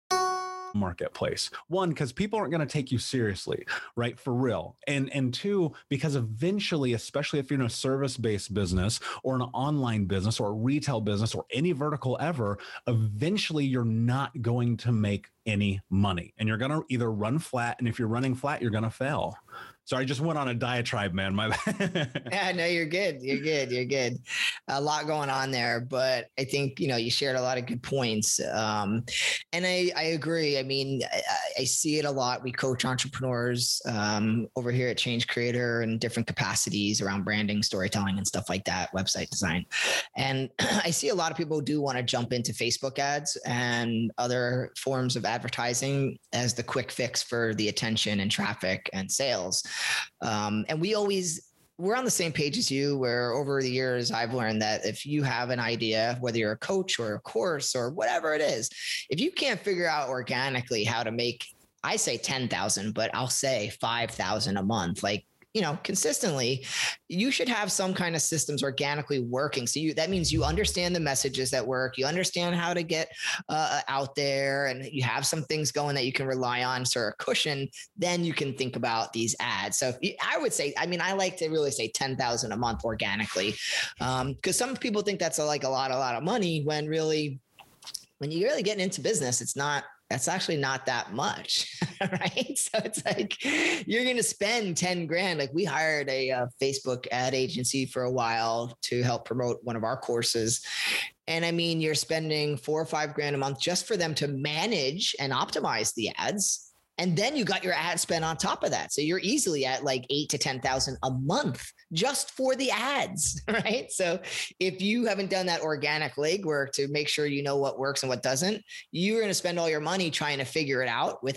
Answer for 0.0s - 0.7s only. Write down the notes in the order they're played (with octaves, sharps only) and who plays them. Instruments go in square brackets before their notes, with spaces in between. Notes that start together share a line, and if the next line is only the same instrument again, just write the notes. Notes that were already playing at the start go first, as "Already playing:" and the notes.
[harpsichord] F#4